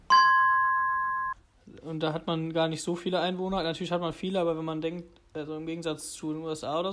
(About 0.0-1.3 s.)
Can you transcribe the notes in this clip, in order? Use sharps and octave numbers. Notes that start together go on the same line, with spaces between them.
C6 G#6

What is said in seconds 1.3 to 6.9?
Und da hat man gar nicht so viele Einwohner. Natürlich hat man viele, aber wenn man denkt, also im Gegensatz zu den USA oder